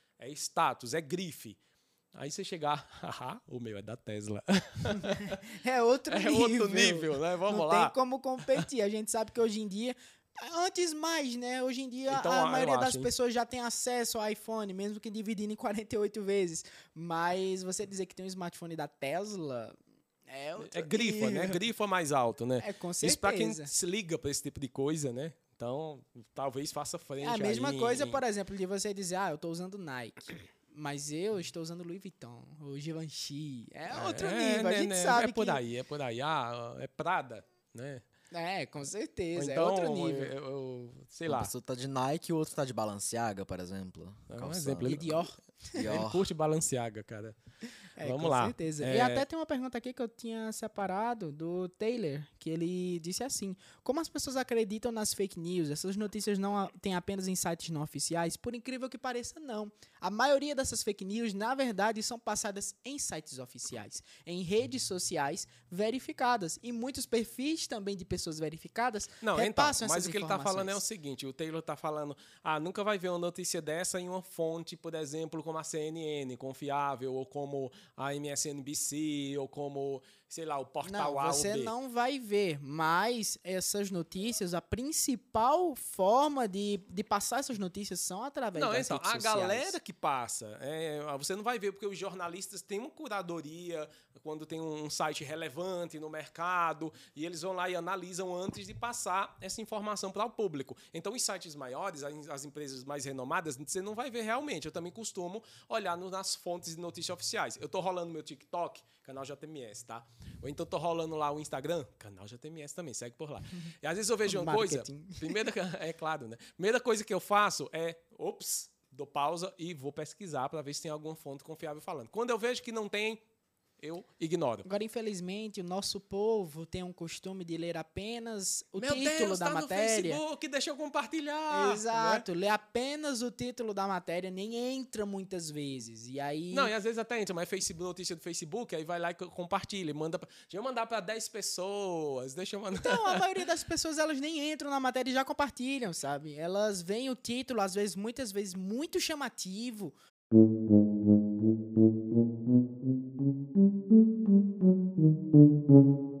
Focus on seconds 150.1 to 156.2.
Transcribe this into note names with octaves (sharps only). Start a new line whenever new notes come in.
A2
G#2
G#2
A2
A2
A#2
B2
C3
C#3
G3
A3
G3
F#3
D#3
D3
C#3